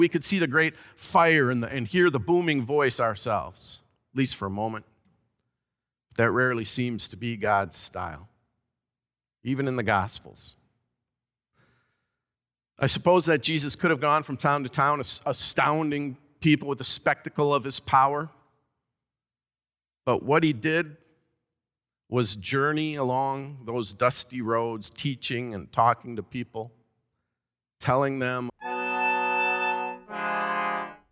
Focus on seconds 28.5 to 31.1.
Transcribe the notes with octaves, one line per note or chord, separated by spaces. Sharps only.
F#3 B3 A5
D3 F3 G3 G#3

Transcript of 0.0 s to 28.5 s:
we could see the great fire and, the, and hear the booming voice ourselves, at least for a moment. That rarely seems to be God's style, even in the Gospels. I suppose that Jesus could have gone from town to town, astounding people with the spectacle of his power. But what he did was journey along those dusty roads, teaching and talking to people, telling them